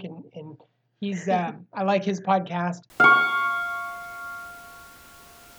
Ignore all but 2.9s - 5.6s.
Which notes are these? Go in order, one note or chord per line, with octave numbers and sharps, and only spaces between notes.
F5 C#6